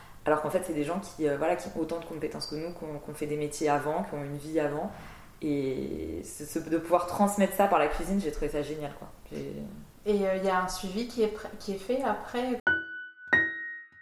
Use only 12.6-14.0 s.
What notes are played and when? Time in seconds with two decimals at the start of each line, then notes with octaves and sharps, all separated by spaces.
12.67 F#6
13.33 A#6